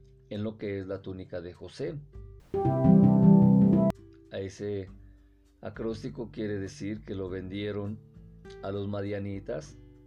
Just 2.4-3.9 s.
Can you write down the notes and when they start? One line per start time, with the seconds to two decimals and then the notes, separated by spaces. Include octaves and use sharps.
2.54 G4
2.65 C3 E4
2.84 E3 G3 C4
3.03 C3 D4
3.23 E3 G3
3.42 C3
3.62 A3
3.73 E4